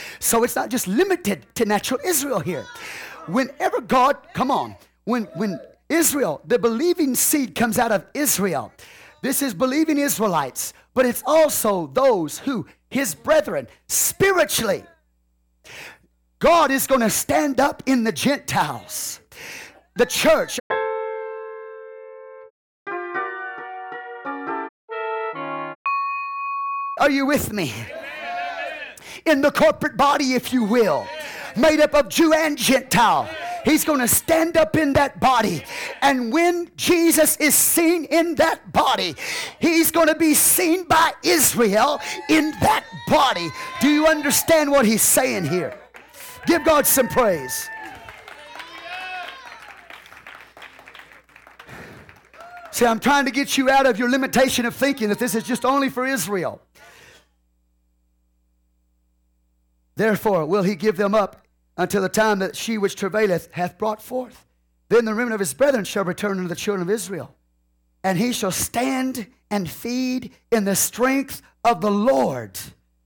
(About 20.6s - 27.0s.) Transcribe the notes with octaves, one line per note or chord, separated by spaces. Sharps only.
A4 C5 G#6
F4 G4
F#4 A#4 D5
A#4
A#4
C#4 D5
E4 G4 A4
A4 A#4 E5
D#3 C#4 F4
C#6